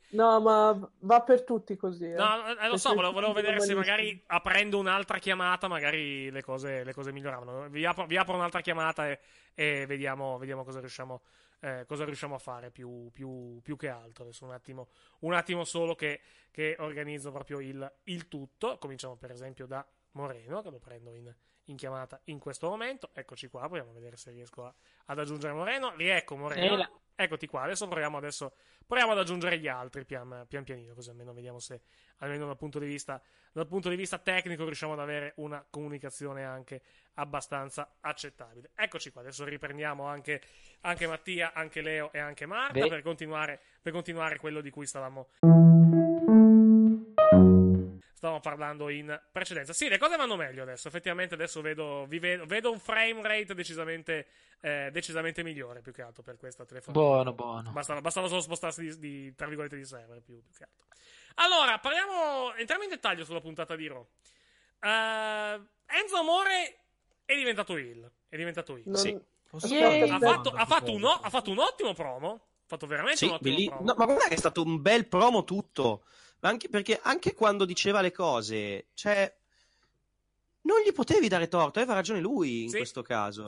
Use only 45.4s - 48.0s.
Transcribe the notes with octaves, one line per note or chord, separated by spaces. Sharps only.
E3
E4
A3
D#5
F#2